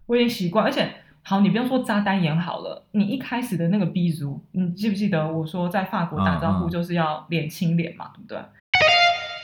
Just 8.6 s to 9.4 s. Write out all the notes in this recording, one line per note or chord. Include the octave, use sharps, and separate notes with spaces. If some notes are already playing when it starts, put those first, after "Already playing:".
F#5
D#5
F5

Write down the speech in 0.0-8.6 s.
我已经习惯，而且。好，你不要说扎单眼好了，你一开始的那个 B 族，你记不记得我说在法国打招呼就是要脸亲脸嘛，对不对？